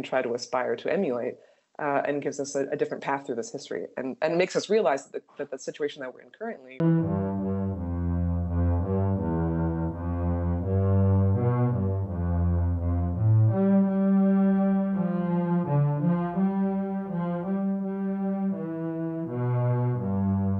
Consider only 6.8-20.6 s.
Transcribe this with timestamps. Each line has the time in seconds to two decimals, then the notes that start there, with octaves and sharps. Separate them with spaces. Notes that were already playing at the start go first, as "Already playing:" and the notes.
Already playing: E3
7.07 G2
7.43 G2
7.79 F2
8.50 F2
8.85 G2
9.21 E2
9.93 F2
10.65 G2
11.38 B2
11.73 G2
12.08 F2
12.81 F2
13.17 A2
13.53 G3
13.89 G3
14.95 F3
15.68 D3
16.03 F3
16.39 G3
17.12 F3
17.48 G3
17.83 G3
18.55 E3
19.27 B2
19.99 G2